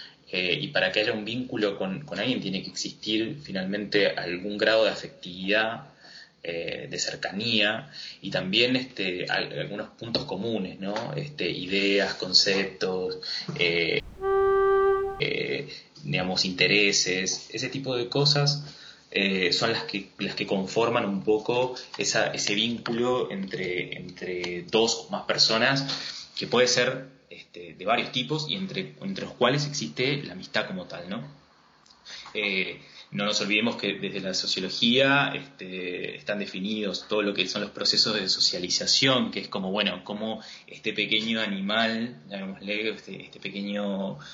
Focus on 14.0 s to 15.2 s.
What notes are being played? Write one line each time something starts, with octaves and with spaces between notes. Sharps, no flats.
G4